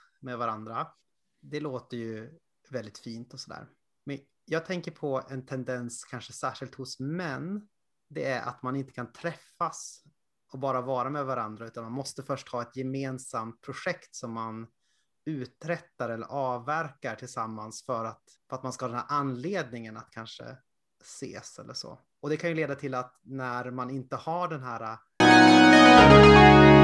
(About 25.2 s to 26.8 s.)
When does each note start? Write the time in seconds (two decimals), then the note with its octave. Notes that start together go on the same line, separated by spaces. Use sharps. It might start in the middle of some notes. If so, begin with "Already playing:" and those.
Already playing: A#2 F#3 B3 D#4 F#5 G#5
25.31 F#5
25.47 F#5
25.73 D#5
25.85 B4
25.97 C#2 C#3 G#3 D#4 A#4
26.10 G#4
26.23 G#4
26.36 F#4